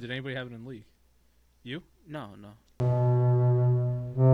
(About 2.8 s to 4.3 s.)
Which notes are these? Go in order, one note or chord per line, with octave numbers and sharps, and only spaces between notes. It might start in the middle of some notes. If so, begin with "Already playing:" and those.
Already playing: B2
C3